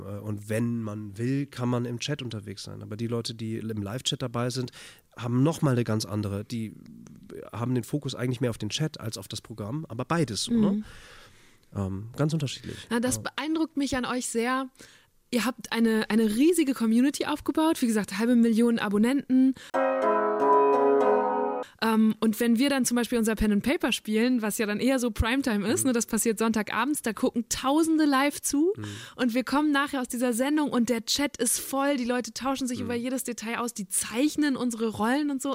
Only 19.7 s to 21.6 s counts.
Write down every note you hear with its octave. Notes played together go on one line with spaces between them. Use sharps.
F#3 C4 F#4 D#5
G#3 E4
C#3 G3
D#5
C#3 B3 C#4 G#4
F#3 G#3 B3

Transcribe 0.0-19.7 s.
Äh, Und wenn man will, kann man im Chat unterwegs sein. Aber die Leute, die im Live-Chat dabei sind, haben nochmal eine ganz andere. Die haben den Fokus eigentlich mehr auf den Chat als auf das Programm, aber beides so, Mhm. ne? Ähm, ganz unterschiedlich. Na, das beeindruckt mich an euch sehr. Ihr habt eine, eine riesige Community aufgebaut, wie gesagt, halbe Million Abonnenten.